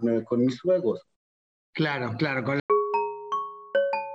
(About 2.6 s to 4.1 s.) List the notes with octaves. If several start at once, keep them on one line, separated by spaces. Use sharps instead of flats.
G#4
A#5
C#6
C#5
A5